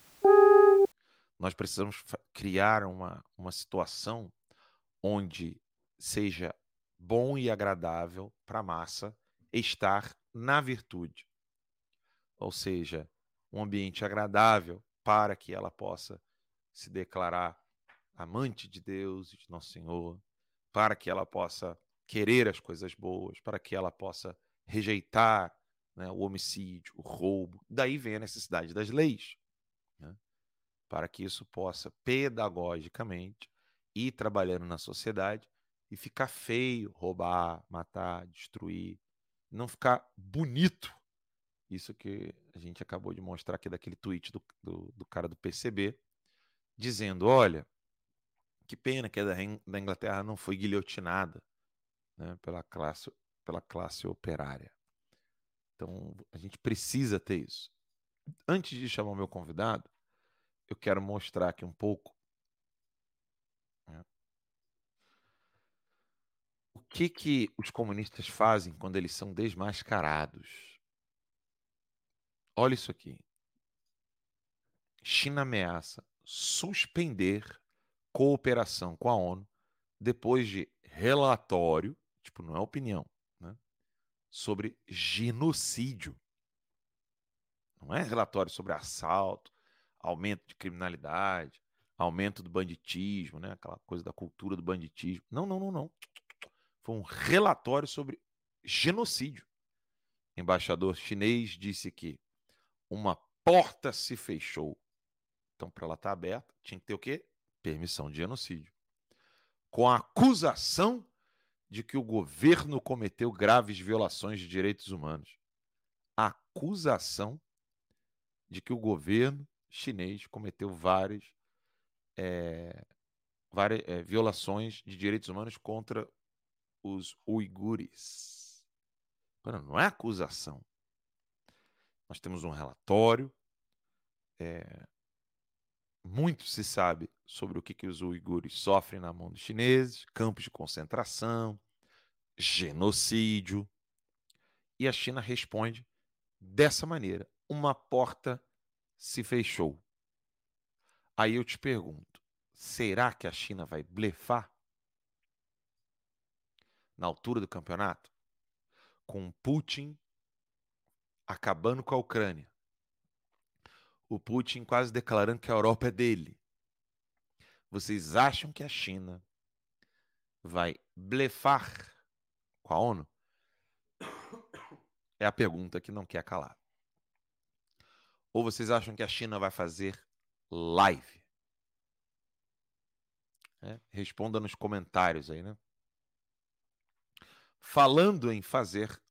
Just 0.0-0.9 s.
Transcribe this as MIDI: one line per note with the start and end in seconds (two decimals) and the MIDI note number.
0.25 0.85 67
0.25 0.75 68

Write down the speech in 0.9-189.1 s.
Nós precisamos criar uma, uma situação onde seja bom e agradável para a massa estar na virtude. Ou seja, um ambiente agradável para que ela possa se declarar amante de Deus e de Nosso Senhor, para que ela possa querer as coisas boas, para que ela possa rejeitar né, o homicídio, o roubo. Daí vem a necessidade das leis, né, para que isso possa pedagogicamente ir trabalhando na sociedade e ficar feio roubar, matar, destruir, não ficar bonito. Isso que a gente acabou de mostrar aqui daquele tweet do, do, do cara do PCB, dizendo: olha, que pena que a da Inglaterra não foi guilhotinada né, pela, classe, pela classe operária. Então, a gente precisa ter isso. Antes de chamar o meu convidado, eu quero mostrar aqui um pouco né, o que, que os comunistas fazem quando eles são desmascarados. Olha isso aqui. China ameaça suspender cooperação com a ONU depois de relatório, tipo, não é opinião, né, sobre genocídio. Não é relatório sobre assalto, aumento de criminalidade, aumento do banditismo, né, aquela coisa da cultura do banditismo. Não, não, não, não. Foi um relatório sobre genocídio. O embaixador chinês disse que uma porta se fechou. Então, para ela estar tá aberta, tinha que ter o quê? Permissão de genocídio. Com a acusação de que o governo cometeu graves violações de direitos humanos. Acusação de que o governo chinês cometeu várias, é, várias é, violações de direitos humanos contra os uigures. Não é acusação. Nós temos um relatório. É, muito se sabe sobre o que, que os uigures sofrem na mão dos chineses, campos de concentração, genocídio. E a China responde dessa maneira: uma porta se fechou. Aí eu te pergunto: será que a China vai blefar? na altura do campeonato, com Putin acabando com a Ucrânia. O Putin quase declarando que a Europa é dele. Vocês acham que a China vai blefar com a ONU? É a pergunta que não quer calar. Ou vocês acham que a China vai fazer live? É, responda nos comentários aí, né? Falando em fazer